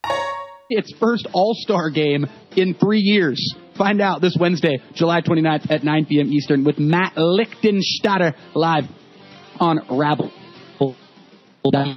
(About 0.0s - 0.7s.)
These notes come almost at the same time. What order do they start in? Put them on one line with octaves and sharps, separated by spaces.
A#5 C#6 C#5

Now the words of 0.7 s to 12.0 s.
its first All-Star game in three years? Find out this Wednesday, July 29th at 9 p.m. Eastern with Matt Lichtenstatter live on Rabble for